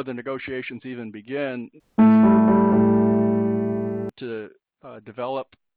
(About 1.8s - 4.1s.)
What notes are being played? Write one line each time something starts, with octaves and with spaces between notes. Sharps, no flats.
A2 A3
G3
G3
G3
A2 G3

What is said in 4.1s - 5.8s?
to uh, develop